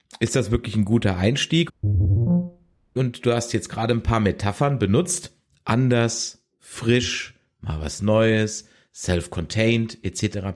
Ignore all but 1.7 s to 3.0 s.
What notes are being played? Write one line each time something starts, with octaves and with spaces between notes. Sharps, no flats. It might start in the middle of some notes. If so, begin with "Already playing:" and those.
G#2
F2
G#2
G2
A#2
F3